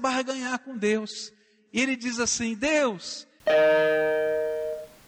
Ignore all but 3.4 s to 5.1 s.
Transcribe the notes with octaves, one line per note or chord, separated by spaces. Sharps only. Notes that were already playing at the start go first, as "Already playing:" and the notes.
A#4 D#5